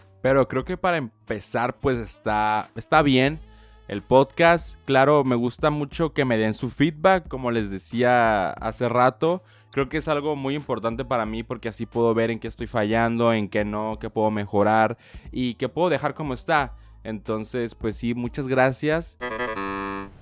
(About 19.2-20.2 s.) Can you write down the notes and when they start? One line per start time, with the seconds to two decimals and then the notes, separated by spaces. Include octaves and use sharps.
19.22 B2
19.30 A2
19.38 B2
19.47 A2
19.55 G2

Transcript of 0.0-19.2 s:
Pero creo que para empezar, pues está, está bien. El podcast, claro, me gusta mucho que me den su feedback, como les decía hace rato. Creo que es algo muy importante para mí porque así puedo ver en qué estoy fallando, en qué no, qué puedo mejorar y qué puedo dejar como está. Entonces, pues sí, muchas gracias.